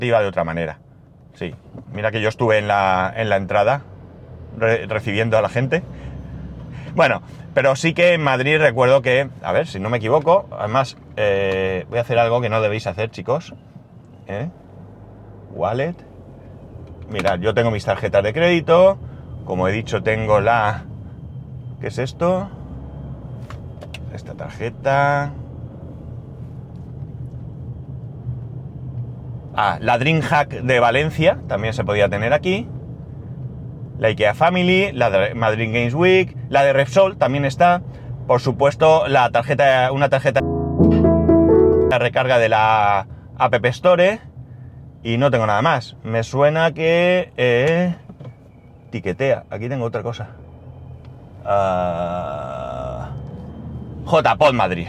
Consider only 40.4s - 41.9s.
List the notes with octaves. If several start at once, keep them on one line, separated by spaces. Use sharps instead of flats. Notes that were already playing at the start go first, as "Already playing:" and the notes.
Already playing: E2 C#3
E2 E3 A3
E4
E4
A4
F#4
F#4